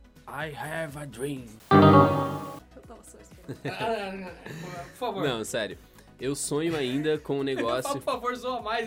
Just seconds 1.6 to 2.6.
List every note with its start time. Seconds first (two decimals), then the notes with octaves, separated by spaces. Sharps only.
1.71 G1 G2 D#3 G4
1.82 D#4
1.93 C#4